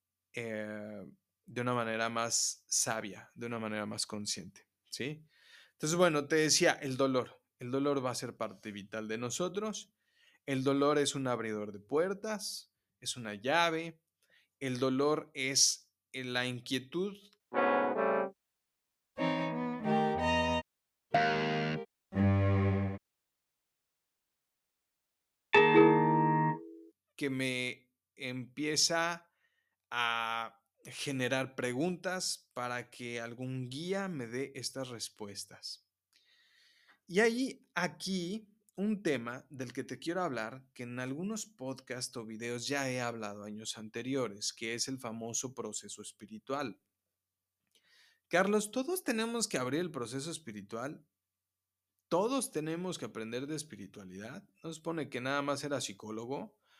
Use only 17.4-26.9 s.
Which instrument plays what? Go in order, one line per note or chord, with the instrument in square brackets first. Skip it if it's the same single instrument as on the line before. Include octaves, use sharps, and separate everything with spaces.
[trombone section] D2 G#2 B2 B3 C#4
C#3 G3 A3 C4 C#4
[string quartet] E3 C4 D#4 C#5
B3
D#3 A3 G4 A#4
E2 B3 D#5 A#5
[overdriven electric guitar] D#2 [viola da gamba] G#3 G4 A#4 [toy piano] F5
[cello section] G2
[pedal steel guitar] D#3 A#3 A5 [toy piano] G#4 A#4
[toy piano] E4 G#4 A#4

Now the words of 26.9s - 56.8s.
que me empieza a generar preguntas para que algún guía me dé estas respuestas. Y ahí, aquí, un tema del que te quiero hablar, que en algunos podcasts o videos ya he hablado años anteriores, que es el famoso proceso espiritual. Carlos, todos tenemos que abrir el proceso espiritual. Todos tenemos que aprender de espiritualidad. No se pone que nada más era psicólogo.